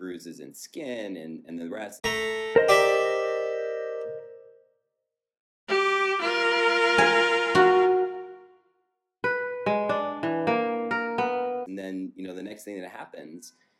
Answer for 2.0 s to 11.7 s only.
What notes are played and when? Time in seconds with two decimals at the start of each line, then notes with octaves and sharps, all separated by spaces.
2.04 A3 A#5
2.56 A#4 C5 D#5
2.69 G4 D5 E5
5.69 G4 D6
6.21 F4 A#4
6.98 G#5
7.55 F#4
9.24 B4
9.66 G#3
9.89 D4
10.23 E3
10.47 A#3
10.91 A#4
11.18 B3